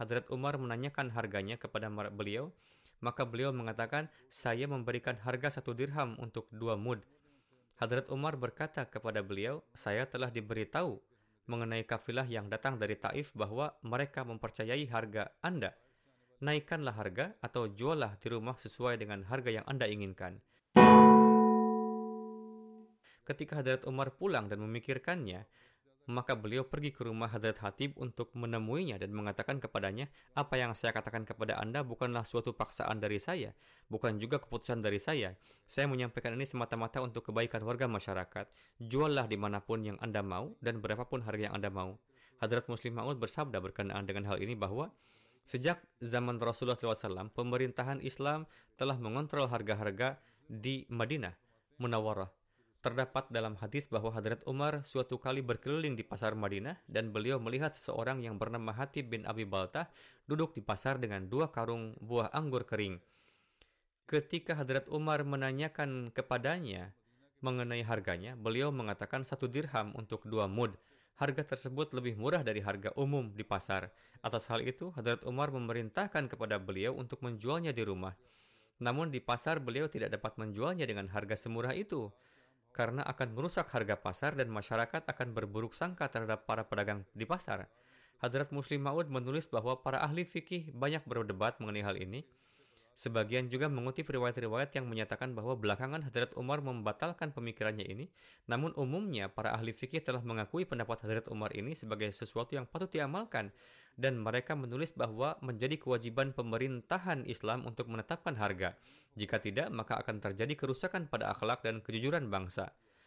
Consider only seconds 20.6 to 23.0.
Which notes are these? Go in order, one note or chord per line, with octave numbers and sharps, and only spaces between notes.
A3 F#4 B4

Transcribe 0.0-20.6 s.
Hadrat Umar menanyakan harganya kepada beliau. Maka beliau mengatakan, saya memberikan harga satu dirham untuk dua mud. Hadrat Umar berkata kepada beliau, saya telah diberitahu mengenai kafilah yang datang dari Taif bahwa mereka mempercayai harga Anda. Naikkanlah harga atau juallah di rumah sesuai dengan harga yang Anda inginkan.